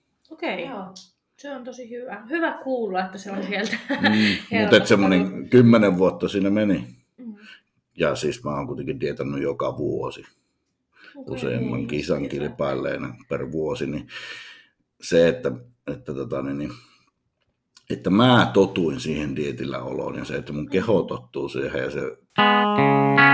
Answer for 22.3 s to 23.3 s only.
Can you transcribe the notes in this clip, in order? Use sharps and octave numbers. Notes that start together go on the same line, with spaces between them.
G#3 B3
C#3
B3 C#4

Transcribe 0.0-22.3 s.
Okei, okay. se on tosi hyvä. Hyvä kuulla, että se on sieltä mm, Mutta semmoinen kymmenen vuotta siinä meni. Mm. Ja siis mä oon kuitenkin dietannut joka vuosi. Okay. Useimman kisan kilpailleena per vuosi, niin se, että että tota, niin, niin, että mä totuin siihen dietillä oloon ja se, että mun keho tottuu siihen ja se